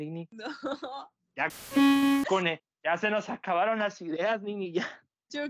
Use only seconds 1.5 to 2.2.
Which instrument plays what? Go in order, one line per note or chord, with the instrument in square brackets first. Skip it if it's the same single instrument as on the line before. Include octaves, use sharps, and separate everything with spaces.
[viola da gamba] C#4